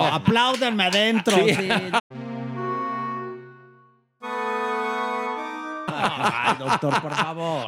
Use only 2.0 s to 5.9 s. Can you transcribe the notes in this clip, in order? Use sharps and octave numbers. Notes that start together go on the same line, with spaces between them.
C3 A#3
F#4
A3 B3 A4 B4 C#6 D#6
D#4 D6